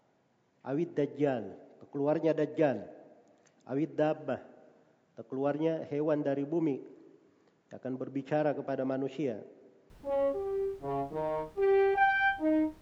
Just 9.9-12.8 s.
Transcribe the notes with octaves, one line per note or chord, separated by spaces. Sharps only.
C#4
G4
C#3
D#3
G4
G5
D#4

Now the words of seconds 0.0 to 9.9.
awid dajjal, keluarnya dajjal, awid dabbah, keluarnya hewan dari bumi akan berbicara kepada manusia.